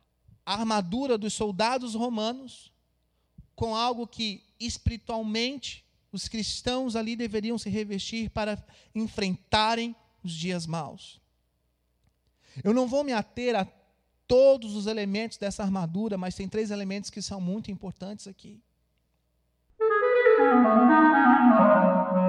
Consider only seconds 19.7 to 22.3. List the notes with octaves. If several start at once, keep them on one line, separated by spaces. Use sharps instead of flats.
A4
G#4
B4
B4
A4
C#4
B3
A3
B3
D#4
D#4
C#4
B3
C#4
B3
A3
F#3
G#3
F#3
F#3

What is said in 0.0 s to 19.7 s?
a armadura dos soldados romanos com algo que espiritualmente os cristãos ali deveriam se revestir para enfrentarem os dias maus. Eu não vou me ater a todos os elementos dessa armadura, mas tem três elementos que são muito importantes aqui: